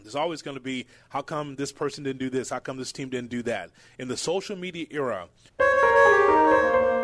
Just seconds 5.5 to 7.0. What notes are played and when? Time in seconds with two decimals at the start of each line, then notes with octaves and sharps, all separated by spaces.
5.60 C5 C#5
5.76 C#5
5.83 A#4
5.95 C#5
6.05 G#4
6.11 G4
6.28 D#4 A#4
6.46 C#5
6.51 C5
6.63 A#3
6.74 C5
6.80 A#3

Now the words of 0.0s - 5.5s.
There's always going to be, how come this person didn't do this? How come this team didn't do that? In the social media era,